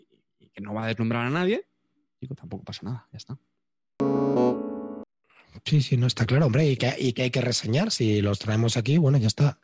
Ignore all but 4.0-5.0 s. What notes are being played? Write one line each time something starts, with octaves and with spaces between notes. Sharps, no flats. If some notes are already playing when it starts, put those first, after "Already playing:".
Already playing: C#3 G#3 A3 B3 C#4
B3 D4
B2 A3 C#4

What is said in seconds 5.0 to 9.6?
Sí, sí, no está claro, hombre, y que, y que hay que reseñar. Si los traemos aquí, bueno, ya está.